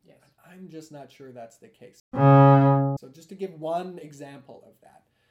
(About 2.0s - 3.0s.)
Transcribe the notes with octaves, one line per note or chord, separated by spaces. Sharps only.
C#3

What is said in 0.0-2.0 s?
Yes. I'm just not sure that's the case.